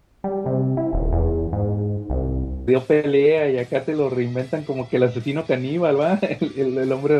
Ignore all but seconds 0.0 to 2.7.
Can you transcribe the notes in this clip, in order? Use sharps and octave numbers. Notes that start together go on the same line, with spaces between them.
G3
C3
E4
D#1
E2
G#2
C2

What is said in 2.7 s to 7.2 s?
dio pelea y acá te lo reinventan como que el asesino caníbal, ¿va? El, hombre